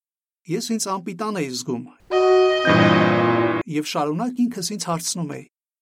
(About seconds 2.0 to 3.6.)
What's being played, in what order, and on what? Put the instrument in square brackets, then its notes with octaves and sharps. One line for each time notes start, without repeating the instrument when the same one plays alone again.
[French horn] F#4 [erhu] D#5
[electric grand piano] G2 E3 G6 [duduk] A#2 [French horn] C4